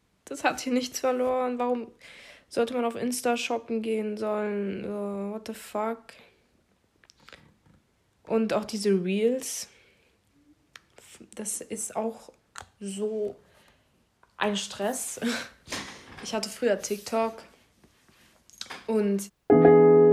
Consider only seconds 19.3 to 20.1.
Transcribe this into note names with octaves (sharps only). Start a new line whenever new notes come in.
E3 B3 D4 G#4
G#4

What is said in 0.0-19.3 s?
das hat hier nichts verloren. Warum sollte man auf Insta shoppen gehen sollen? Uh, what the fuck? Und auch diese Reels. Das ist auch so ein Stress. Ich hatte früher TikTok und